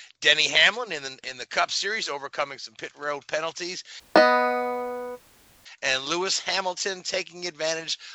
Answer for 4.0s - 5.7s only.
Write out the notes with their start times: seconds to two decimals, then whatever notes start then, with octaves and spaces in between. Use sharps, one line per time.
4.16 B3 D#5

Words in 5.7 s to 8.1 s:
and Lewis Hamilton taking advantage